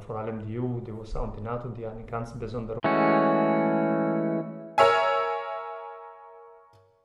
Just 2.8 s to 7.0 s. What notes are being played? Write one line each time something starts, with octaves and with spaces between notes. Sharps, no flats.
E3 G#3 A3 C#4 F#4
A#4 C#5 E5 G#5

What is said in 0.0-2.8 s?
vor allem die EU, die USA und die NATO, die eine ganz besondere